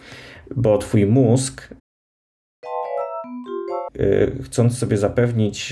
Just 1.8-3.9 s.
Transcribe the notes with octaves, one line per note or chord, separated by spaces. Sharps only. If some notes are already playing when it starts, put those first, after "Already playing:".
B4 D#5 F5 G5 A5 C6
B4 C#5 D5 E5 F5 G#5
E5 A#5 E6
B3
F4 G4 C6
C5 C#5 F5 A5 C#6 E6